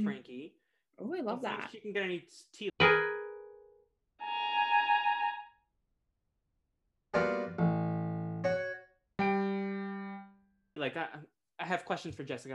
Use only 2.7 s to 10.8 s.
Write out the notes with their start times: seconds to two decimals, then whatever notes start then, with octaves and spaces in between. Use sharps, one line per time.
2.80 G#4 A#4 B4
4.23 G#5 A#5
7.14 G3 A#3 B3 F4 F#4 A#4
7.59 A1
8.44 F#4 C#5
9.19 G3 G5 D7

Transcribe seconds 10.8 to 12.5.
Like, I, I have questions for Jessica.